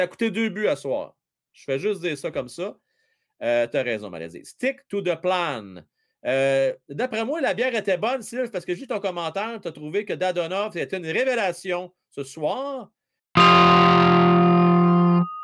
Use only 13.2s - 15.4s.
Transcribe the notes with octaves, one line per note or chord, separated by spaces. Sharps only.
F3 F4 G4 D#6 F7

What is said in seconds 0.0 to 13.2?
a coûté deux buts à soir. Je fais juste dire ça comme ça. Euh, tu as raison, Maladie. Stick to the plan. Euh, d'après moi, la bière était bonne, Sylve, parce que juste ton commentaire, tu as trouvé que Dadonov était une révélation ce soir.